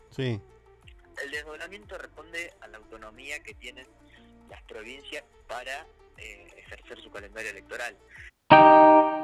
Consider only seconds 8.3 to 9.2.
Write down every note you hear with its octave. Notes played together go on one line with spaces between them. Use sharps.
D#4 G4 G5